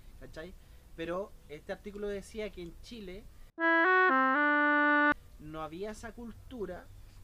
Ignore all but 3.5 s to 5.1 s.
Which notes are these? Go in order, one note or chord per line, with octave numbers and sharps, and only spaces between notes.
E4
F#4
C4
D4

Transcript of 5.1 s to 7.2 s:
no había esa cultura